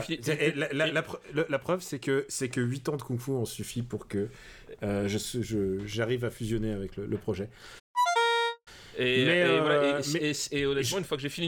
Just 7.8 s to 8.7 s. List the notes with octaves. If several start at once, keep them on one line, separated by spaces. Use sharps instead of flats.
B5
F5
A#4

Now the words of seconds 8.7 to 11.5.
Et, Mais, et euh, voilà, et, mais- et- et honnêtement, une fois que j'ai fini